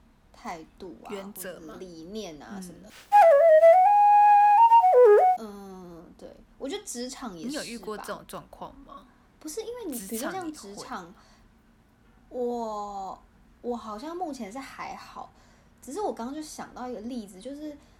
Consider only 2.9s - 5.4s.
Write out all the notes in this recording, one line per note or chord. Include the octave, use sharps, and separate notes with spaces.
G#5
E5
C#5
E5
D#5
E5
F#5
G#5
A#5
A#5
F#5
B4
G#4
F#5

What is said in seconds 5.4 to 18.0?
嗯，对，我觉得职场也是你有遇过吧这种状况吗？不是因为你，比如说像职场，我我好像目前是还好，只是我刚刚就想到一个例子，就是